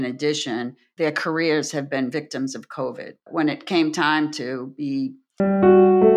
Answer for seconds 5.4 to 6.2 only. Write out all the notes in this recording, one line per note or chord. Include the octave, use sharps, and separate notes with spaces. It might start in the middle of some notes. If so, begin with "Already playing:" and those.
Already playing: G3
F#4
A3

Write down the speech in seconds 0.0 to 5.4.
addition, their careers have been victims of COVID. When it came time to be,